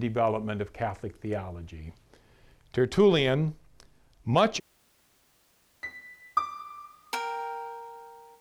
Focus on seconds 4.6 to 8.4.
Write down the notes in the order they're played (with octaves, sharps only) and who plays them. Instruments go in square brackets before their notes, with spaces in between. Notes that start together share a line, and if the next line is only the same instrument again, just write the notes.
[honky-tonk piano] B6
D6
[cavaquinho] A#4 G5